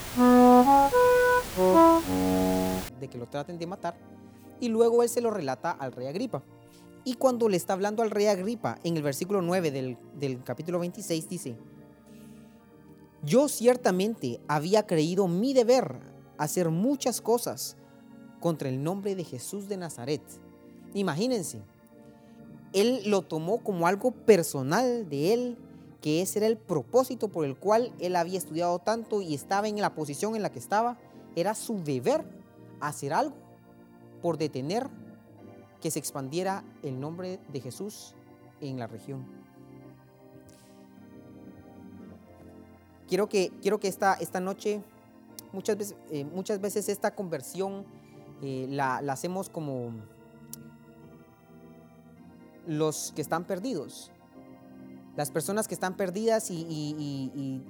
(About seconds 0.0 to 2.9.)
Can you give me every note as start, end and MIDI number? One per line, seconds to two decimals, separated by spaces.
0.17 0.60 59
0.65 0.86 61
0.93 1.38 71
1.56 1.73 54
1.74 1.98 64
2.04 2.78 42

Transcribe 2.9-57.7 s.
de que lo traten de matar. Y luego él se lo relata al rey Agripa. Y cuando le está hablando al rey Agripa, en el versículo 9 del, del capítulo 26 dice, yo ciertamente había creído mi deber hacer muchas cosas contra el nombre de Jesús de Nazaret. Imagínense, él lo tomó como algo personal de él, que ese era el propósito por el cual él había estudiado tanto y estaba en la posición en la que estaba. Era su deber hacer algo por detener que se expandiera el nombre de Jesús en la región. Quiero que, quiero que esta, esta noche, muchas veces, eh, muchas veces esta conversión eh, la, hacemos como los que están perdidos. Las personas que están perdidas y, y